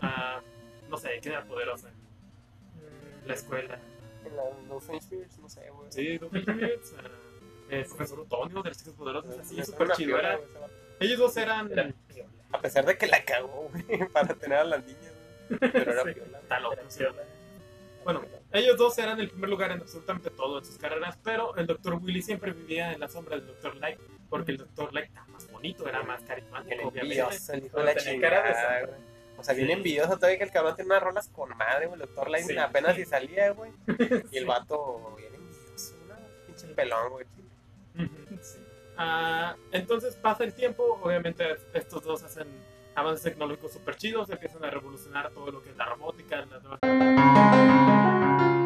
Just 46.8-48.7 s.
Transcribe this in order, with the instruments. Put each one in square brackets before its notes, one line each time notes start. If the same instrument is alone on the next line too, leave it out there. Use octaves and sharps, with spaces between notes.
[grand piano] C4
C4
C#3
G#3
C4
C#3
G#3
F#4
C#3
F4